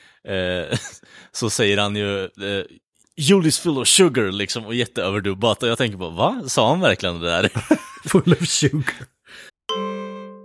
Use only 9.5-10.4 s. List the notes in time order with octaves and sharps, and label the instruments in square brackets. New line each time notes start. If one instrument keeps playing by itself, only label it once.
[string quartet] G3 C5 [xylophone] A4 C6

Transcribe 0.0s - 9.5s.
eh, så säger han ju eh, Julie's full of sugar liksom och jätteöverdubbat och jag tänker på, va? Sa han verkligen det där? Full of sugar.